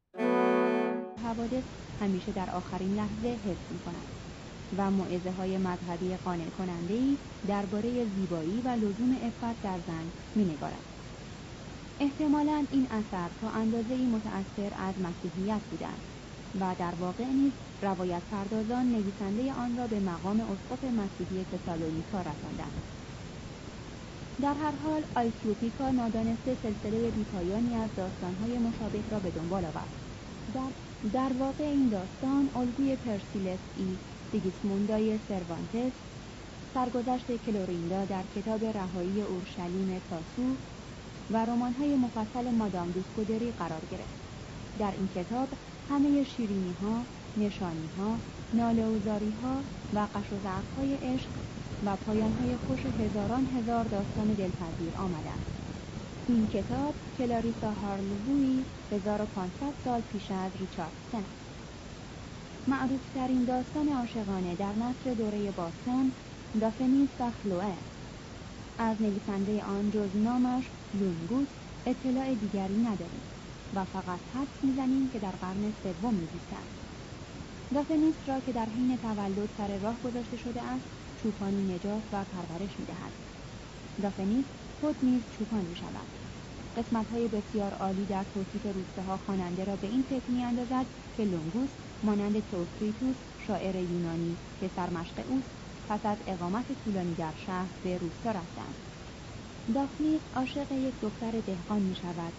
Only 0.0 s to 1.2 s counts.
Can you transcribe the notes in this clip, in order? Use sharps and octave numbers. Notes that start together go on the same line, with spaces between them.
F#3 A3 B3